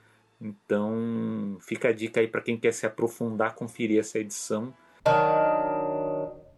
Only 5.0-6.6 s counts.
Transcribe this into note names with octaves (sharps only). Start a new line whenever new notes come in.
D#3 F#3 D4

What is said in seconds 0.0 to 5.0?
Então, fica a dica aí para quem quer se aprofundar, conferir essa edição.